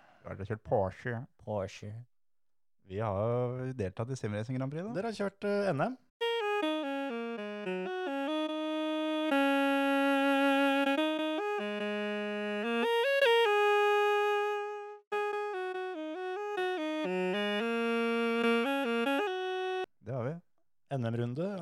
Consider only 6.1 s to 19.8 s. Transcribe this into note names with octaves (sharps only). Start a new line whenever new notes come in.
A#4
G#4
D#4
C#4
A#3
G#3
F#3
F#4
C#4
D#4
D#4
C#4
C#4
D#4
D#4
G#4
G#3
G#3
A#3
A#4
C#5
C#5
A#4
G#4
G#4
G#4
F#4
F#4
D#4
F#4
G#4
F#4
D#4
F#3
G#3
A#3
A#3
C#4
A#3
C#4
G#4
F#4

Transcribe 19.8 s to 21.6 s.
Det har vi. NM-runde.